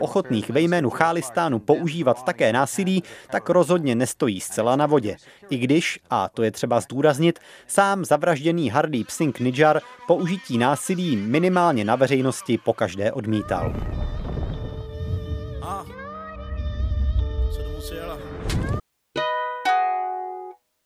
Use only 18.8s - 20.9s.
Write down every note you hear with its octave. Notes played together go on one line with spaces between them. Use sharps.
B4 D#5
F#4 G#4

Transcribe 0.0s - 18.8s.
ochotných ve jménu Chálistánu používat také násilí, tak rozhodně nestojí zcela na vodě. I když, a to je třeba zdůraznit, sám zavražděný Hardeep Singh Nijar použití násilí minimálně na veřejnosti pokaždé odmítal.